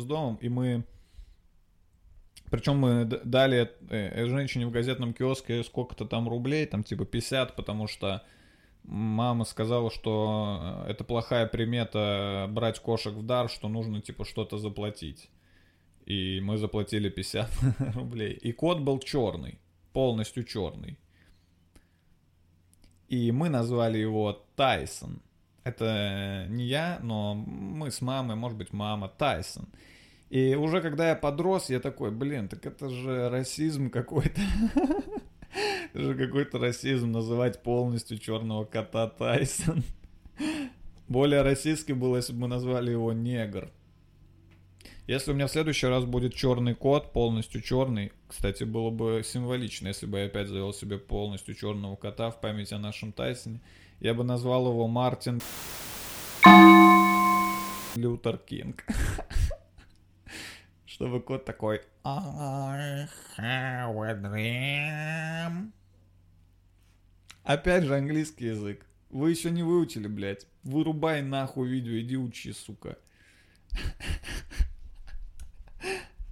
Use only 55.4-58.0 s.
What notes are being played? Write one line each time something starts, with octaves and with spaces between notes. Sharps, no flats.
G3 C6 C#7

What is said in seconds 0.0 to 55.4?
домом. И мы... Причем мы дали э, женщине в газетном киоске сколько-то там рублей, там типа 50, потому что мама сказала, что э, это плохая примета брать кошек в дар, что нужно типа что-то заплатить. И мы заплатили 50 рублей. И кот был черный, полностью черный. И мы назвали его Тайсон. Это не я, но мы с мамой, может быть, мама Тайсон. И уже когда я подрос, я такой, блин, так это же расизм какой-то. Это же какой-то расизм называть полностью черного кота Тайсон. Более российский было, если бы мы назвали его негр. Если у меня в следующий раз будет черный кот, полностью черный, кстати, было бы символично, если бы я опять завел себе полностью черного кота в память о нашем Тайсоне, я бы назвал его Мартин